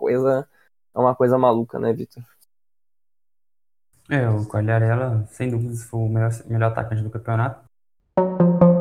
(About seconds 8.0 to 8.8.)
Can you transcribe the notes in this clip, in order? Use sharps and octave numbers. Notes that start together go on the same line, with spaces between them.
F#3
F3
F3